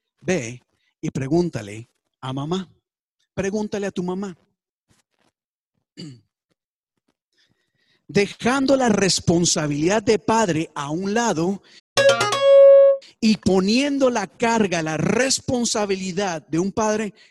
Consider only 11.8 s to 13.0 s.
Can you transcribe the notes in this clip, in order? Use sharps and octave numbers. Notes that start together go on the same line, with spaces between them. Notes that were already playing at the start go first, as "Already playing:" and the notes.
C#5
A#3
G#4
C#5